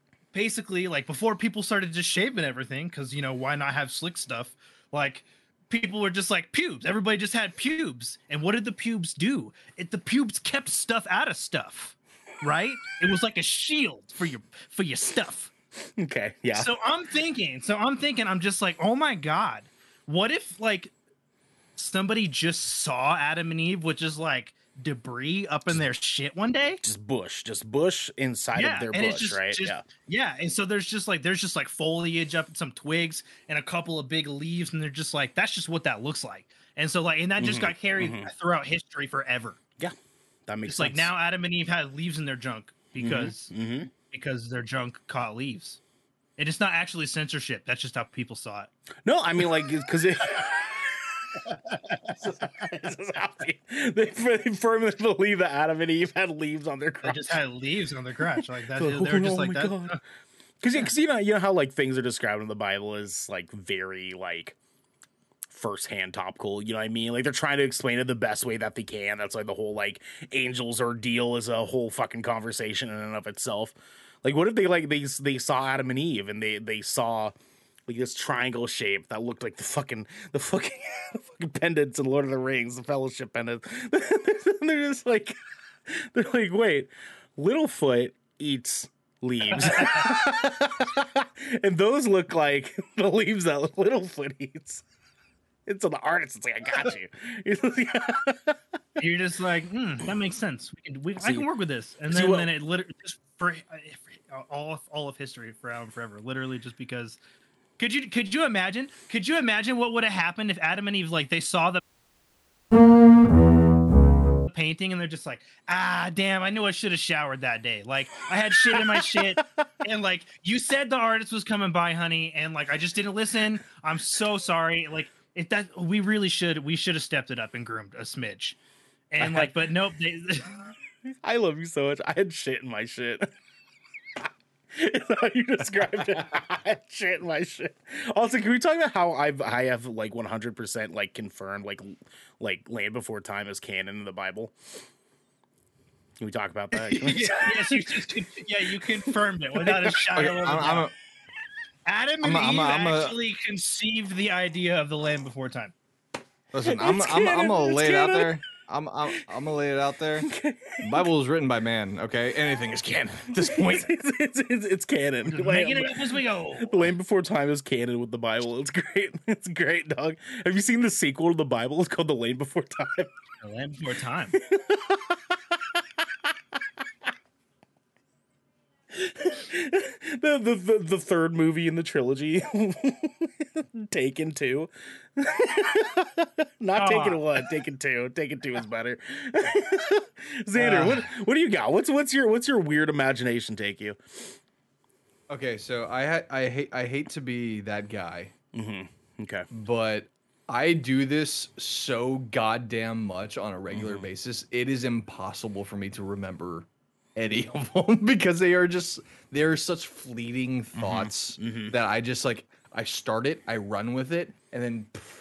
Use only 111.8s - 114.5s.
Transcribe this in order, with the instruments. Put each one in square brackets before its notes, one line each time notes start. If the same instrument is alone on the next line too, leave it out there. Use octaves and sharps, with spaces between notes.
[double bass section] A#3
E2
C#2